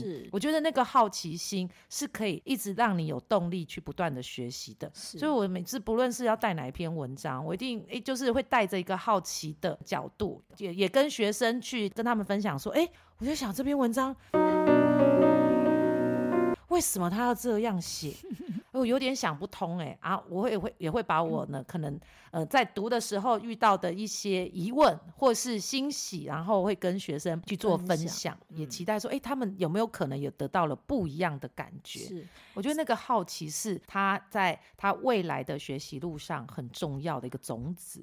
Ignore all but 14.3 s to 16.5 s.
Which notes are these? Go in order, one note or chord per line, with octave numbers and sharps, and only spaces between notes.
F#3 D#4
F#3
B2 D4
B2
B2 C#4
F#3
D#4
B2
B2
B2 D#4
F#3
B2
B2
F#3 F4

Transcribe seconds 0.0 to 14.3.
是，我觉得那个好奇心是可以一直让你有动力去不断的学习的。所以我每次不论是要带哪一篇文章，我一定诶就是会带着一个好奇的角度，也也跟学生去跟他们分享说，诶我就想这篇文章